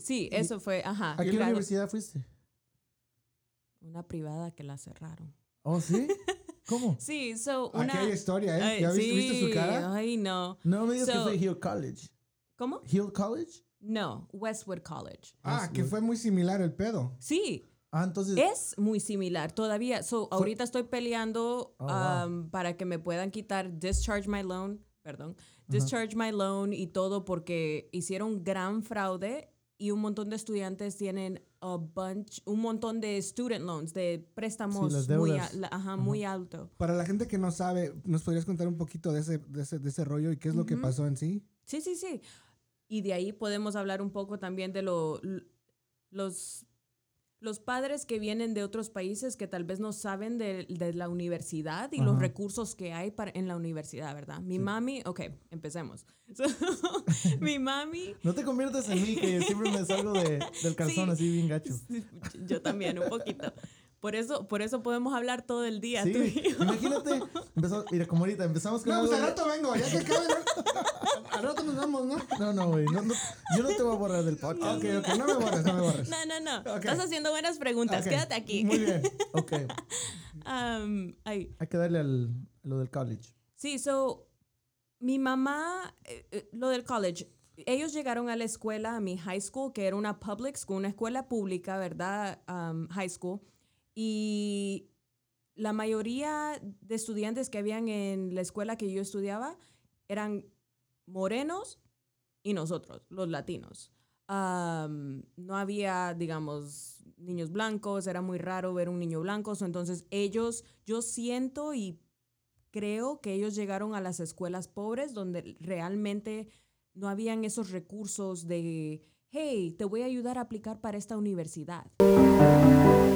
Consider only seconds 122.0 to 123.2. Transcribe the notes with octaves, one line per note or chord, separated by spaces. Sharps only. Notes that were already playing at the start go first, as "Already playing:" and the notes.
Already playing: G3 A#4
F2
D3
F2
G3 B4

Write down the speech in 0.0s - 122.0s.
Sí, eso fue. Ajá. ¿A qué Claro. universidad fuiste? Una privada que la cerraron. ¿Oh, sí? ¿Cómo? Sí, so. Aquí Una... hay historia, ¿eh? Ay, ¿Ya viste, sí, viste su cara? Ay, no. No me digas que fue Hill College. ¿Cómo? ¿Hill College? No, Westwood College. Ah, que fue muy similar el pedo. Sí, Ah, entonces. Es muy similar todavía. So, ahorita estoy peleando Oh, wow. um, para que me puedan quitar discharge my loan, perdón, discharge my loan y todo porque hicieron gran fraude y un montón de estudiantes tienen a bunch, un montón de student loans, de préstamos Sí, las muy, a- la- ajá, muy alto. Para la gente que no sabe, ¿nos podrías contar un poquito de ese, de ese, de ese rollo y qué es lo que pasó en sí? Sí, sí, sí. Y de ahí podemos hablar un poco también de lo, los, los padres que vienen de otros países que tal vez no saben de, de la universidad y los recursos que hay para, en la universidad, ¿verdad? Mi mami, ok, empecemos. So, mi mami... No te conviertas en mí, que siempre me salgo de, del calzón Sí. así bien gacho. Yo también, un poquito. Por eso, por eso podemos hablar todo el día, Sí, tú y yo. imagínate, empezó- mira, como ahorita empezamos con No, algo pues al de- rato vengo, ya que acabe. Al rato nos vamos, ¿no? No, no, güey, no, no, yo no te voy a borrar del podcast. Ok, ok, no me borres, no me borres. No, no, no. Estás haciendo buenas preguntas. Quédate aquí. Muy bien. Ok, Um, ay, hay que darle al, lo del college. Sí, so, mi mamá, eh, eh, lo del college, ellos llegaron a la escuela, a mi high school, que era una public school, una escuela pública, ¿verdad? Um, high school. Y la mayoría de estudiantes que habían en la escuela que yo estudiaba eran morenos y nosotros, los latinos. No había, digamos, niños blancos, era muy raro ver un niño blanco, so, entonces ellos, yo siento y creo que ellos llegaron a las escuelas pobres donde realmente no habían esos recursos de, hey, te voy a ayudar a aplicar para esta universidad,